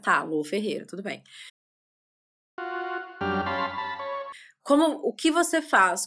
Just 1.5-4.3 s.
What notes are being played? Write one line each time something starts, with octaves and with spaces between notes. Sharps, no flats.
F4 F#4
F#2 G3 D4 G4 F6
C#4 F5 A5 B5 C6
A5 B5
C#5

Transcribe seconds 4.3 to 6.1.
Como, o que você faz?